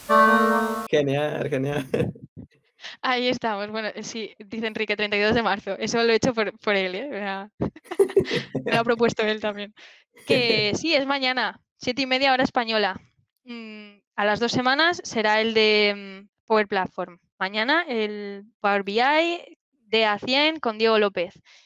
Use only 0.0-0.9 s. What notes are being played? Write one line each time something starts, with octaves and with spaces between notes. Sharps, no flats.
A3 D5
A#3